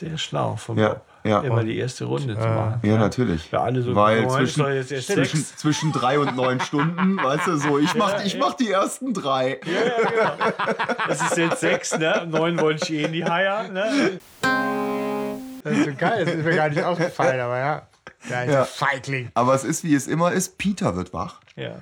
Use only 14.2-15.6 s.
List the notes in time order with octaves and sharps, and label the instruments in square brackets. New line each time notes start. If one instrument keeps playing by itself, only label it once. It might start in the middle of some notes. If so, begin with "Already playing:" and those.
[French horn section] C#3 G#3 [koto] C4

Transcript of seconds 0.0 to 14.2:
Sehr schlau von Ja, Bob. Ja. Immer die erste Runde zu machen. Ja, natürlich. Ja, alle so, Weil Moment, zwischen, zwischen, zwischen drei und neun Stunden, weißt du, so, ich mach, ich ja. mach die ersten drei. Das ist jetzt sechs, ne? Neun wollte ich eh in die Haier, ne?